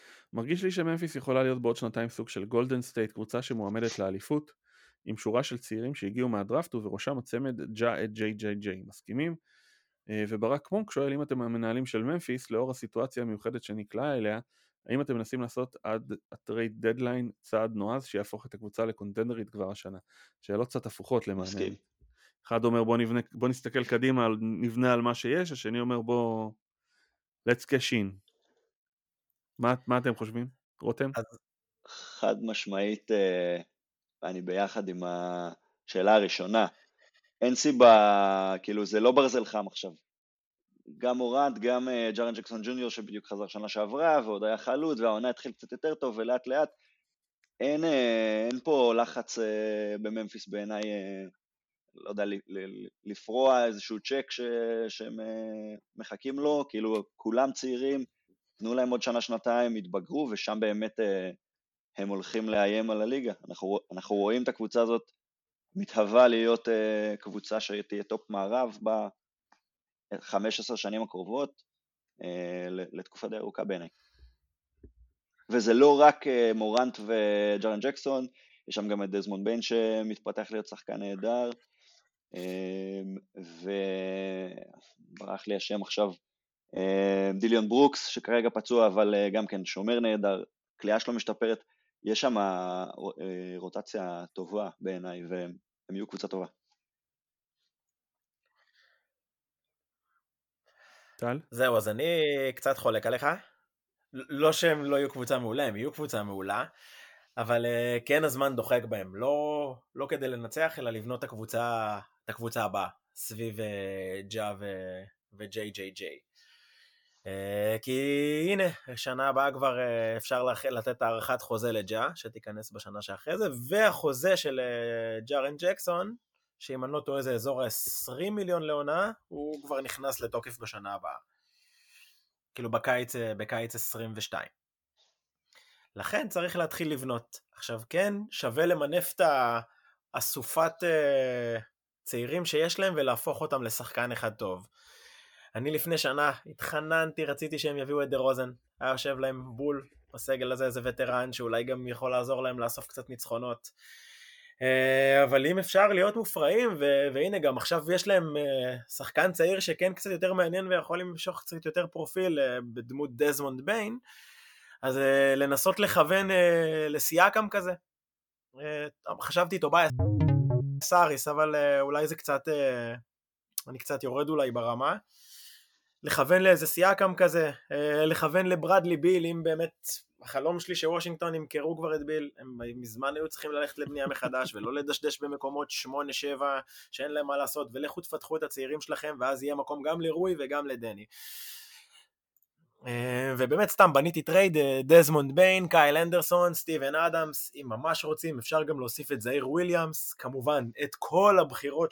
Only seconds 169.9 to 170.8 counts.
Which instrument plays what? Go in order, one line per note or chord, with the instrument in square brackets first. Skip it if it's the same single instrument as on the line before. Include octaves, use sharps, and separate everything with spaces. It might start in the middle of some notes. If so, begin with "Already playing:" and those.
Already playing: [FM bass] B2
[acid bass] F#2
G#2
[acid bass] F#2 [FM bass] D#3
[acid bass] G#2 [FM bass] C#3
[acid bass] B2
B2